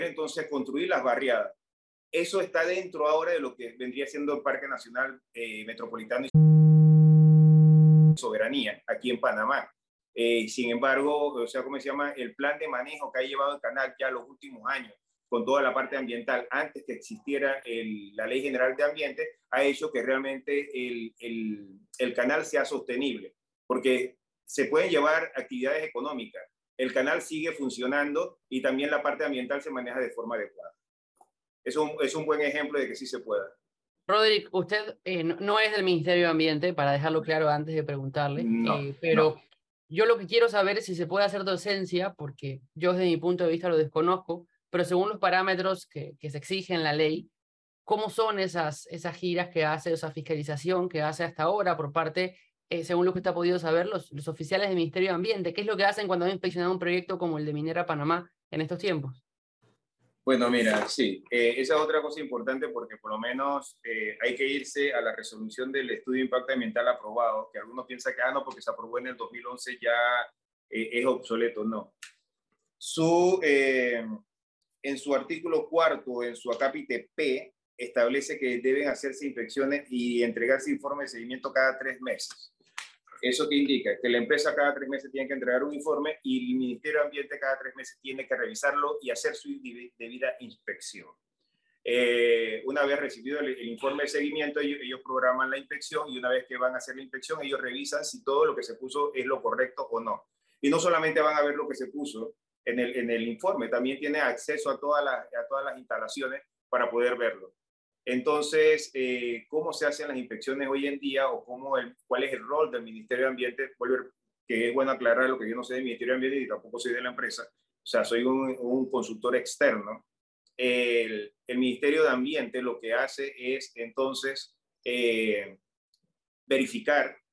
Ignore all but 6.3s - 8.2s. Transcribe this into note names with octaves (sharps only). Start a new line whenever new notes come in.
D#3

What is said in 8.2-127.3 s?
Soberanía, aquí en Panamá. Eh, sin embargo, o sea, ¿cómo se llama? El plan de manejo que ha llevado el canal ya los últimos años con toda la parte ambiental antes que existiera la Ley General de Ambiente, ha hecho que realmente el, el, el canal sea sostenible, porque se pueden llevar actividades económicas, el canal sigue funcionando y también la parte ambiental se maneja de forma adecuada. Es un, es un buen ejemplo de que sí se pueda. Roderick, usted eh, no es del Ministerio de Ambiente, para dejarlo claro antes de preguntarle, no, eh, pero no. yo lo que quiero saber es si se puede hacer docencia, porque yo desde mi punto de vista lo desconozco, pero según los parámetros que, se exigen en la ley, ¿cómo son esas, esas giras que hace, esa fiscalización que hace hasta ahora por parte, eh, según lo que usted ha podido saber, los, los oficiales del Ministerio de Ambiente? ¿Qué es lo que hacen cuando han inspeccionado un proyecto como el de Minera Panamá en estos tiempos? Bueno, mira, sí, eh, esa es otra cosa importante porque por lo menos eh, hay que irse a la resolución del estudio de impacto ambiental aprobado, que algunos piensan que, ah, no, porque se aprobó en el 2011 ya es obsoleto, no. Su, en su artículo cuarto, en su acápite P, establece que deben hacerse inspecciones y entregarse informes de seguimiento cada tres meses. ¿Eso qué indica? Que la empresa cada tres meses tiene que entregar un informe y el Ministerio de Ambiente cada tres meses tiene que revisarlo y hacer su debida inspección. Eh, una vez recibido el, informe de seguimiento, ellos, programan la inspección y una vez que van a hacer la inspección, ellos revisan si todo lo que se puso es lo correcto o no. Y no solamente van a ver lo que se puso en el, en el informe, también tiene acceso a, todas las, a todas las instalaciones para poder verlo. Entonces, eh, ¿cómo se hacen las inspecciones hoy en día o cómo el, cuál es el rol del Ministerio de Ambiente? Vuelvo, que es bueno aclarar lo que yo no sé del Ministerio de Ambiente y tampoco soy de la empresa. O sea, soy un, un consultor externo. El, el, Ministerio de Ambiente lo que hace es entonces eh, verificar